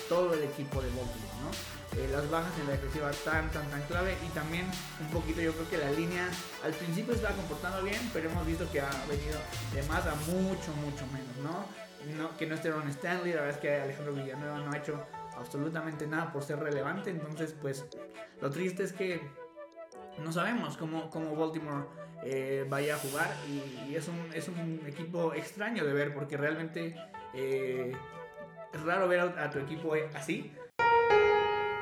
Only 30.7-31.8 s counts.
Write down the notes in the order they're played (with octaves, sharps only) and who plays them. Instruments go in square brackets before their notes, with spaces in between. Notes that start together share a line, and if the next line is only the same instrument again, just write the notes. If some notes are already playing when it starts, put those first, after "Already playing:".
[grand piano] A#4
G#4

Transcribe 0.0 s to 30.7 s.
todo el equipo de Baltimore, ¿no? Eh, las bajas en la defensiva tan, tan, tan clave y también un poquito yo creo que la línea al principio estaba comportando bien, pero hemos visto que ha venido de más a mucho, mucho menos, ¿no? no que no esté Ron Stanley, la verdad es que Alejandro Villanueva no ha hecho absolutamente nada por ser relevante, entonces pues lo triste es que no sabemos cómo, cómo Baltimore eh, vaya a jugar y, es, un, es, un, equipo extraño de ver porque realmente eh, es raro ver a, tu equipo así